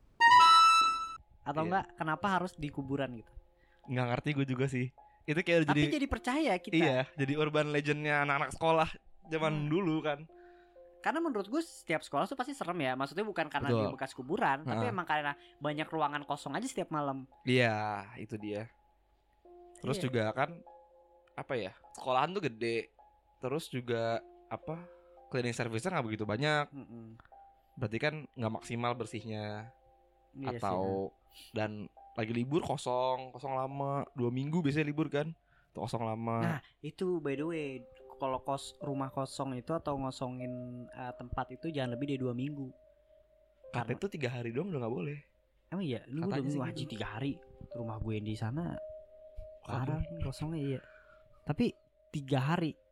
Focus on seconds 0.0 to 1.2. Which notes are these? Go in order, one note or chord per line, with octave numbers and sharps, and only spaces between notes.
A#5
B5
E6